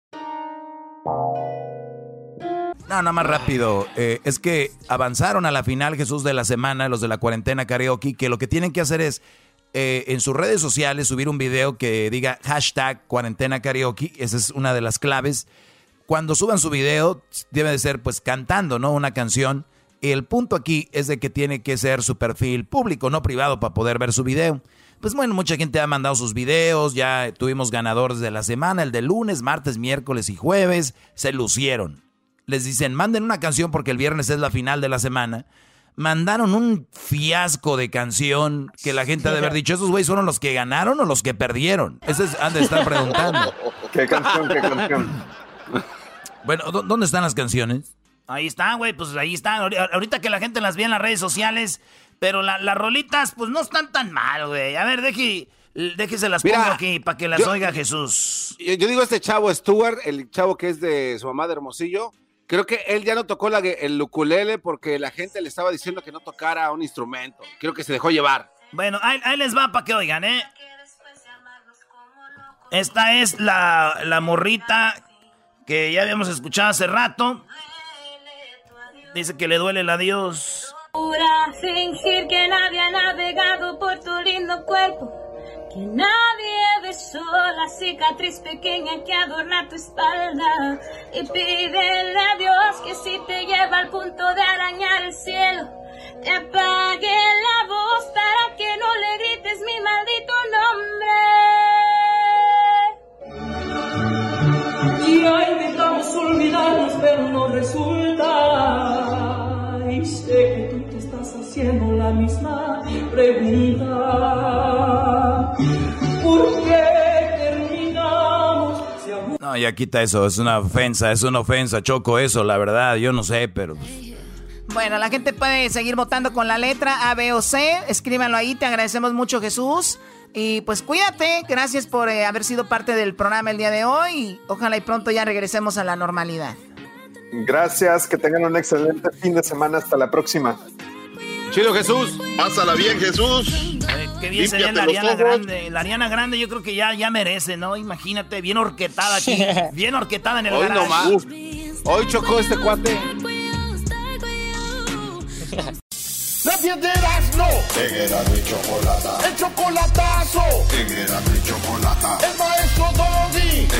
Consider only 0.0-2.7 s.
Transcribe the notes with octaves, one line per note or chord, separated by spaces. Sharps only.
D4 D#4 A#5
D#2 C3
B4
E4 F4 G#5